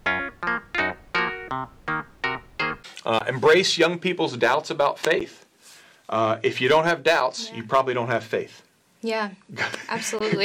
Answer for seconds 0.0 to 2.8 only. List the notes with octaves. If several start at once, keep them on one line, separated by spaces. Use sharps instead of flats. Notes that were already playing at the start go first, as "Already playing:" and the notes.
F#2 C#4 F4
F3 A#3
F4
F#2 D#4 F#4
F3 A#3 F#4 A#4
C3
D#3 A#3
C3 F#4 A#4
D#3 A#3 G#4 C5